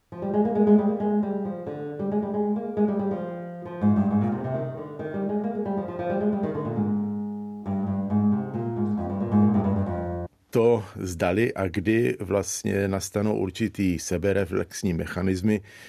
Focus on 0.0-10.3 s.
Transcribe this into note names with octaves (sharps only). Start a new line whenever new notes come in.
F3
G3
G#3
A#3
G#3
G#3
G3
A#3
G#3
G3
F3
D3
G3
G#3
G3
G#3
A#3
G#3
G3
G3
F3
F3
G#2
G2
G#2
A#2
C3
C3
D#3
D3
D#3
G3
G#3
A#3
G#3
G3
F3
F3
F3
G3
G#3
G3
D#3
D3
A#2
G#2
G2
G2
G#2
C3
A#2
G#2
F2
G2
A#2
G#2
A#2
G2
G2
G2
F2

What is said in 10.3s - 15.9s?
to zdali a kdy vlastně nastanou určitý sebereflexní mechanismy,